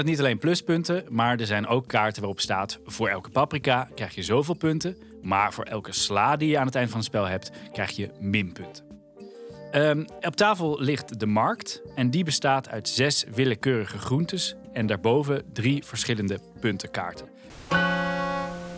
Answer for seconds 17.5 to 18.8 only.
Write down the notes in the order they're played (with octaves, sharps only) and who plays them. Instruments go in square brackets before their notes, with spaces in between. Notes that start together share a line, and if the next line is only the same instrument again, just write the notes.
[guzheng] F3 [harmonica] C#4 [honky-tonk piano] C#6 F#6